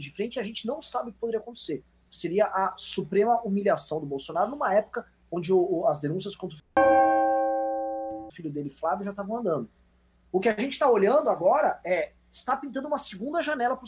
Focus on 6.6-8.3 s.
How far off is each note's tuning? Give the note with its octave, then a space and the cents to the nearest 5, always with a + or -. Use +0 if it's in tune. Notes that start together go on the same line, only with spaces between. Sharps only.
E4 -45 C#5 -40 G5 +0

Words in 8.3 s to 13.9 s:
filho dele, Flávio, já estavam andando. O que a gente está olhando agora é está pintando uma segunda janela para o